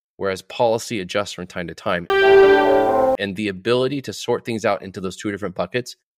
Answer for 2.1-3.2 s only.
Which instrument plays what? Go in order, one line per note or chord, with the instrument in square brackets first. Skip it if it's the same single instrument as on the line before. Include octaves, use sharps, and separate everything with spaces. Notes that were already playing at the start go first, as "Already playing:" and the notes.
Already playing: [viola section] G4
[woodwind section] A2
D4
A2
C4